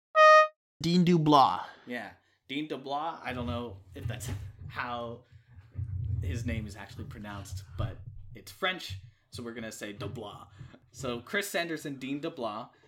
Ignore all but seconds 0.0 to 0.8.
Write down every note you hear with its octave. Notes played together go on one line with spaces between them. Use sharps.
D#5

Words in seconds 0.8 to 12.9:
Dean DeBlois. Yeah, Dean DeBlois. I don't know if that's how his name is actually pronounced, but it's French, so we're gonna say DeBlois. So Chris Sanders and Dean DeBlois,